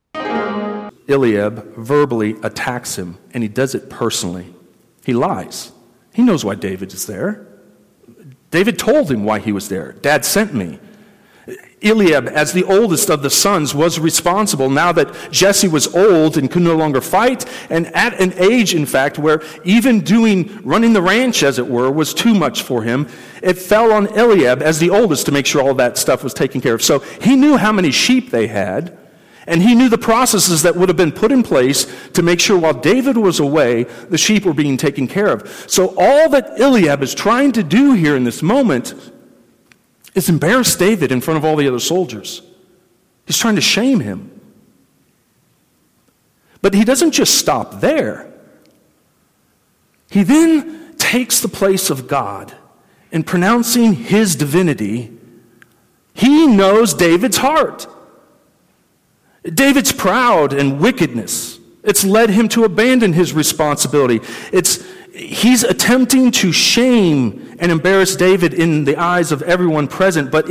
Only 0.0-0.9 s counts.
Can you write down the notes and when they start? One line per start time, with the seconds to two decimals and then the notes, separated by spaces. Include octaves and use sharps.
0.15 D#4
0.20 C4
0.25 G#4
0.30 A#3
0.35 G#3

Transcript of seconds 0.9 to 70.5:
Eliab verbally attacks him, and he does it personally. He lies. He knows why David is there. David told him why he was there. Dad sent me. Eliab, as the oldest of the sons, was responsible now that Jesse was old and could no longer fight, and at an age, in fact, where even doing, running the ranch, as it were, was too much for him. It fell on Eliab as the oldest to make sure all that stuff was taken care of. So he knew how many sheep they had, and he knew the processes that would have been put in place to make sure while David was away, the sheep were being taken care of. So all that Eliab is trying to do here in this moment is embarrass David in front of all the other soldiers. He's trying to shame him. But he doesn't just stop there. He then takes the place of God in pronouncing his divinity. He knows David's heart. David's proud and wickedness. It's led him to abandon his responsibility. It's he's attempting to shame and embarrass David in the eyes of everyone present, but